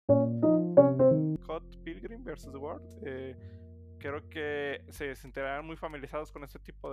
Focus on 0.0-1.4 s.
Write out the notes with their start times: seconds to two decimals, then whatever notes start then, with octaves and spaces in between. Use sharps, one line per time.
0.09 A#2 C#4 C#5
0.42 F3 D#4 D#5
0.77 C3 C#4 C#5
0.99 C4 C5
1.11 D#3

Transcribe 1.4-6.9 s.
Scott Pilgrim vs. World, eh, creo que se sentirán muy familiarizados con este tipo